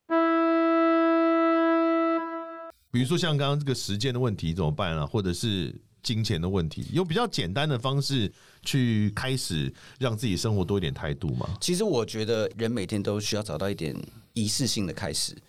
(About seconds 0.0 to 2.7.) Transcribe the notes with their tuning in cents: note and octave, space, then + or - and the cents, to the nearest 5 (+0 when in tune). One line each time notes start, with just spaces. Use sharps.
E4 +0